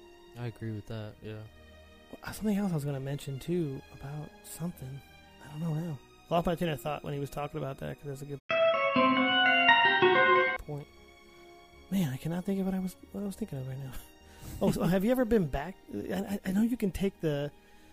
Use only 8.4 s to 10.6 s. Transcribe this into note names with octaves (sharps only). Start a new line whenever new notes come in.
E5
C#5
C4
F#5
F5
A#5
G4
F#4
C5
F#5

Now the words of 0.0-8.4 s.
I agree with that. Yeah. Uh, Something else I was going to mention too about something. I don't know now. Lost my train of thought when he was talking about that because that's a good